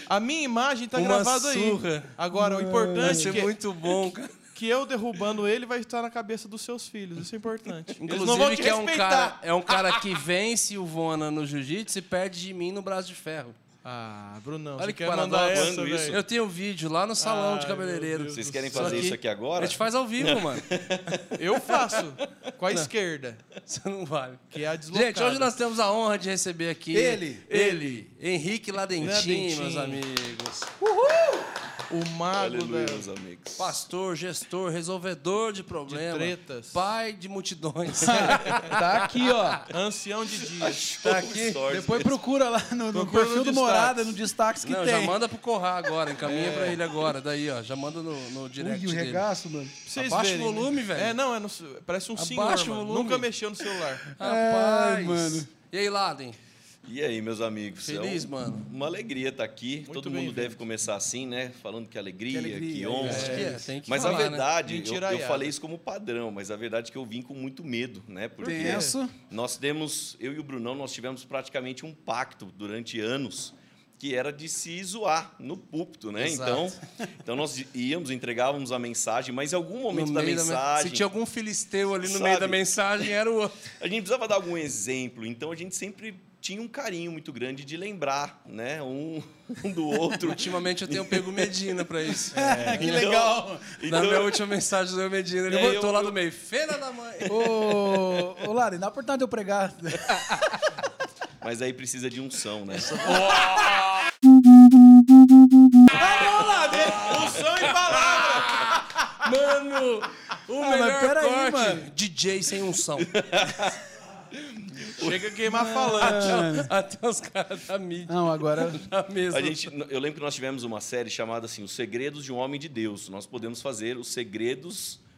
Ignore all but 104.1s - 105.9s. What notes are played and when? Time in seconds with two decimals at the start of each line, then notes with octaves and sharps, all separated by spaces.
104.23 C4
104.44 B3
104.72 C4
104.77 B3
105.08 C4
105.29 C4
105.51 C4
105.72 B3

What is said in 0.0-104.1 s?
A minha imagem tá gravada aí. surra. Agora, o Vai importante é que, muito bom, cara. que eu derrubando ele vai estar na cabeça dos seus filhos. Isso é importante. Eles Inclusive, não vão que é um, cara, é um cara que vence o Vona no jiu-jitsu e perde de mim no braço de ferro. Ah, Brunão, Olha você que quer mandar essa, isso? Eu tenho um vídeo lá no salão de Ai, cabeleireiro. meu Deus Vocês querem fazer que isso aqui agora? A gente faz ao vivo, mano. Eu faço. Com a esquerda, Você não vale. que é a deslocada. Gente, hoje nós temos a honra de receber aqui Ele. ele, Henrique Ladentim, Ladentim. meus amigos. O mago Aleluia, da... meus amigos. Pastor, gestor, resolvedor de problemas. tretas. Pai de multidões. Tá aqui, ó. Ancião de dias. tá aqui. Depois procura lá no, no Procura perfil no do. Morada, no destaques que Não, tem. já manda pro Corrar agora, encaminha pra ele agora. Daí, ó, já manda no, no direct Ui, o dele. regaço, mano. Pra vocês Abaixa o verem, volume, né? velho. É, não, é no- parece um senhor, Abaixa o mano. volume. Nunca mexeu no celular. Rapaz. Ai, mano. E aí, Laden? E aí, meus amigos? Feliz, É um- mano? Uma alegria estar aqui. Muito Todo bem, mundo velho. deve começar assim, né? Falando que alegria, Que que, alegria, honra. Acho que é, tem que Mas falar, a né? verdade, eu, eu Mentiraiada. falei isso como padrão, mas a verdade é que eu vim com muito medo, né? Porque Tenso. nós temos, eu e o Brunão, nós tivemos praticamente um pacto durante anos que era de se zoar no púlpito, né? Exato. Então, então nós íamos, entregávamos a mensagem, mas em algum momento da meio da me- mensagem Se tinha algum filisteu ali no Sabe? meio da mensagem, era o outro. a gente precisava dar algum exemplo, então a gente sempre tinha um carinho muito grande de lembrar, né, um, um do outro. Ultimamente eu tenho pego Medina pra isso. que Então- legal. Na Então, minha última mensagem do Medina, ele É, botou eu- lá eu- no meio. Feira da mãe. Ô, ô Lari, dá a oportunidade de eu pregar. mas aí precisa de unção, né?